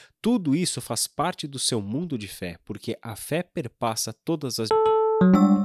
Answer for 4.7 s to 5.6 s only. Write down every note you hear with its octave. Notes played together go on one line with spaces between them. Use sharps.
A4
A4
F#3
G3 G#3 D4 E6